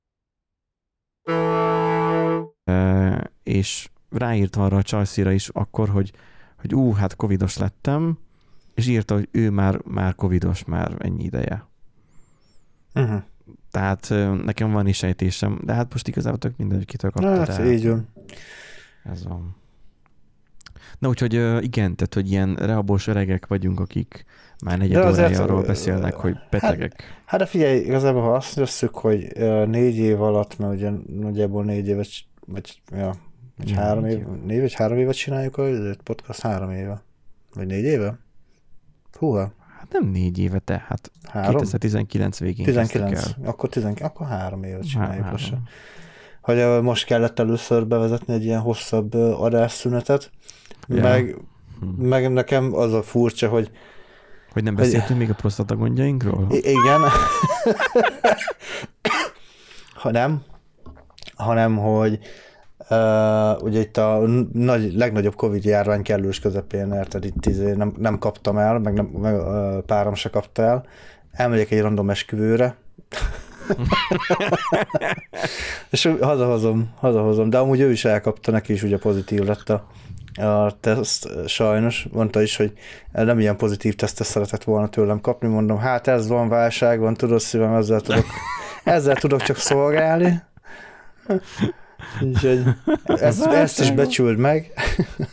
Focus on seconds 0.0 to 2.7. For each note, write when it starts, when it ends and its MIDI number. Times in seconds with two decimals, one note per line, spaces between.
1.28 2.37 52
1.28 2.47 69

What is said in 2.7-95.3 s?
és ráírtam arra a csajszíra is akkor, hogy, hogy ú, hát covidos lettem, és írta, hogy ő már, már covidos, már ennyi ideje. Uh-huh. Tehát nekem van is sejtésem, de hát most igazából tök mindegy, kitől kapta. Hát, így van. Ez van. Na úgyhogy igen, tehát hogy ilyen rehabós öregek vagyunk, akik már negyed órája arról beszélnek, hogy hát- betegek. Hát, hát de figyelj, igazából ha azt veszük, hogy négy év alatt, mert ugye nagyjából négy évet, vagy, ja, vagy három év, négy vagy három évet csináljuk a podcast, három éve. Vagy négy éve? Húha. Hát nem négy éve, tehát három? 2019 végén 19, el. akkor, 10, akkor három évet csináljuk Há, Hogy most kellett először bevezetni egy ilyen hosszabb adásszünetet, ja. meg, hm. meg nekem az a furcsa, hogy hogy nem beszéltünk hogy, még a prostata gondjainkról? Igen. ha nem, hanem, hogy Uh, ugye itt a nagy, legnagyobb Covid járvány kellős közepén, érted, itt izé nem, nem kaptam el, meg, nem, meg uh, párom se kapta el. Elmegyek egy random esküvőre, és hazahozom, hazahozom, de amúgy ő is elkapta, neki is ugye pozitív lett a, a teszt, sajnos. Mondta is, hogy nem ilyen pozitív tesztet szeretett volna tőlem kapni, mondom, hát ez van, válság van, tudod szívem, ezzel tudok, ezzel tudok csak szolgálni. Úgyhogy ezt, ezt is becsüld meg.